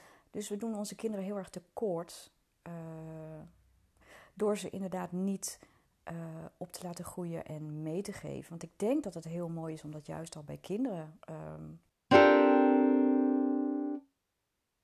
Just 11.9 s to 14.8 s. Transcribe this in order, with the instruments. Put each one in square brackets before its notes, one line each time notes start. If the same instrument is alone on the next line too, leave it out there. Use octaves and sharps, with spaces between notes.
[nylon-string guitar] C4 D4 F4 G4 A4 A#4